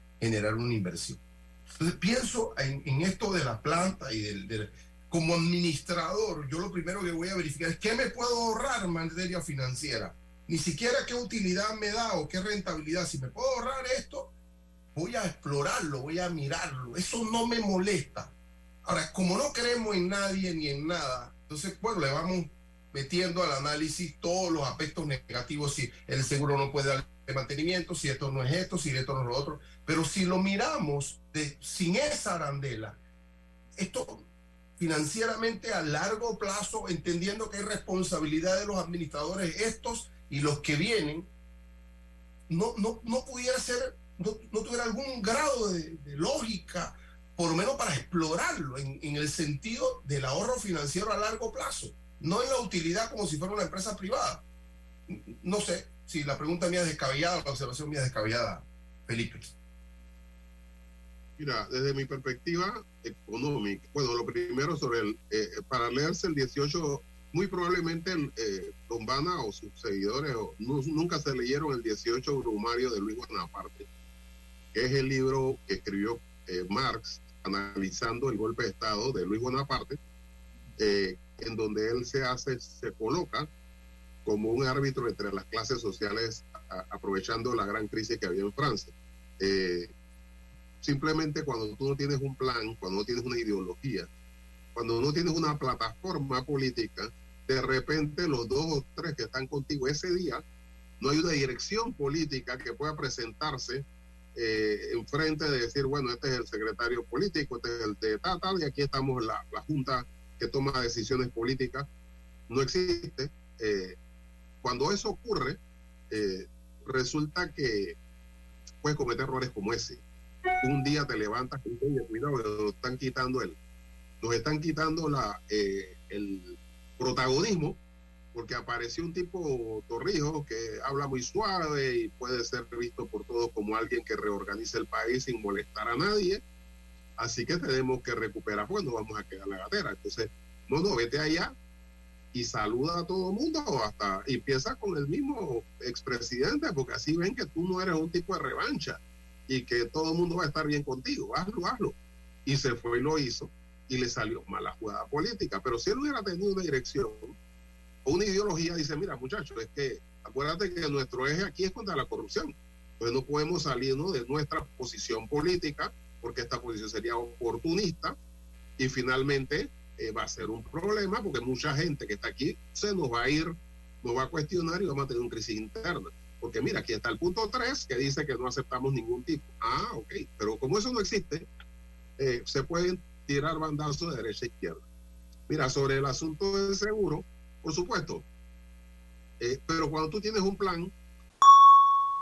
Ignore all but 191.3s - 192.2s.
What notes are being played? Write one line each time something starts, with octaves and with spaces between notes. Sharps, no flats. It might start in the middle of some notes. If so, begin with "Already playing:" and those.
C#6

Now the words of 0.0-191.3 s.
generar una inversión. Entonces pienso en, esto de la planta y del, del, como administrador, yo lo primero que voy a verificar es qué me puedo ahorrar en materia financiera. ni siquiera qué utilidad me da o qué rentabilidad. Si me puedo ahorrar esto, voy a explorarlo, voy a mirarlo. Eso no me molesta. Ahora, como no creemos en nadie ni en nada, entonces, bueno, le vamos metiendo al análisis todos los aspectos negativos, si el seguro no puede dar mantenimiento, si esto no es esto, si esto no es lo otro. Pero si lo miramos de, sin esa arandela, esto financieramente a largo plazo, entendiendo que hay responsabilidad de los administradores estos y los que vienen, no, no, no pudiera ser, no, no tuviera algún grado de, lógica, por lo menos para explorarlo en, en el sentido del ahorro financiero a largo plazo, no en la utilidad como si fuera una empresa privada. No sé si la pregunta mía es descabellada, la observación mía es descabellada, Felipe. Mira, desde mi perspectiva económica, bueno, lo primero sobre el, eh, para leerse el 18, muy probablemente eh, Lombana o sus seguidores nunca se leyeron el 18 Brumario de Luis Bonaparte, que es el libro que escribió eh, Marx analizando el golpe de Estado de Luis Bonaparte, eh, en donde él se hace, se coloca como un árbitro entre las clases sociales, aprovechando la gran crisis que había en Francia. Eh, simplemente cuando tú no tienes un plan, cuando no tienes una ideología, cuando no tienes una plataforma política, de repente los dos o tres que están contigo ese día, no hay una dirección política que pueda presentarse eh, enfrente de decir, bueno, este es el secretario político, este es el de tal, tal, y aquí estamos la, la junta que toma decisiones políticas. No existe. Eh, cuando eso ocurre, eh, resulta que puedes cometer errores como ese. Un día te levantas y dices, cuidado, nos están quitando el, nos están quitando la, eh, el protagonismo porque apareció un tipo torrijo que habla muy suave y puede ser visto por todos como alguien que reorganiza el país sin molestar a nadie. Así que tenemos que recuperar, pues no vamos a quedar la gatera. Entonces, no, no, vete allá, y saluda a todo el mundo hasta y empieza con el mismo expresidente porque así ven que tú no eres un tipo de revancha y que todo el mundo va a estar bien contigo, hazlo, hazlo. Y se fue y lo hizo y le salió mala jugada política, pero si él hubiera tenido una dirección una ideología, dice, mira muchachos, es que acuérdate que nuestro eje aquí es contra la corrupción, entonces no podemos salirnos de nuestra posición política porque esta posición sería oportunista y finalmente eh, va a ser un problema porque mucha gente que está aquí se nos va a ir, nos va a cuestionar y vamos a tener una crisis interna. Porque mira, aquí está el punto 3 que dice que no aceptamos ningún tipo. Ah, ok, pero como eso no existe, eh, se pueden tirar bandazos de derecha a izquierda. Mira, sobre el asunto del seguro, por supuesto, eh, pero cuando tú tienes un plan,